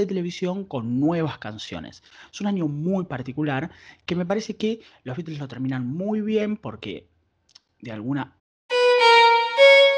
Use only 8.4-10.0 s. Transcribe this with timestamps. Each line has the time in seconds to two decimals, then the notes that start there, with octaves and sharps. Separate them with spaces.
8.71 B4
9.00 A#4
9.58 C#5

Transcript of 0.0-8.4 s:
de televisión con nuevas canciones. Es un año muy particular que me parece que los Beatles lo terminan muy bien porque de alguna,